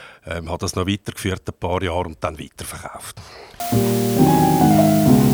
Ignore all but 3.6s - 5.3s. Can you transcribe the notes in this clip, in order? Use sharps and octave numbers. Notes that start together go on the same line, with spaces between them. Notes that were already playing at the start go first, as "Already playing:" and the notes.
Already playing: F5
A#2 G3
E2 C3 D#3 F#3 G5
G#5
G5
G#2 D#3 G#3 F#5
F5
E5
F5
C#2 B2 G#3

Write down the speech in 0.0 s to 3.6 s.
ähm, habe das noch weitergeführt ein paar Jahre und dann weiterverkauft.